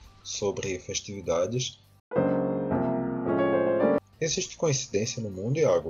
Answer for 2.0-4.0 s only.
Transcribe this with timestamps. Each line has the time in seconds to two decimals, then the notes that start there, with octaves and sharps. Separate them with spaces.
2.11 B4
2.16 C#2 C#3 F#3 A#3 D4 C5
2.70 C2 C3 F3 A#3
3.25 A2 F3 G#3 C#4
3.39 C#5
3.53 C5
3.66 C5
3.80 D3 G3 A#3 C#4 D5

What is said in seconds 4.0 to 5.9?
Existe coincidência no mundo, Iago?